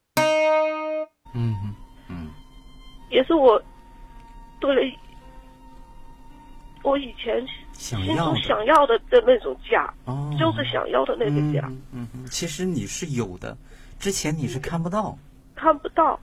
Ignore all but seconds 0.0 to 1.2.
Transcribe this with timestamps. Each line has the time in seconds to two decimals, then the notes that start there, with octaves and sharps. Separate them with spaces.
0.17 D#4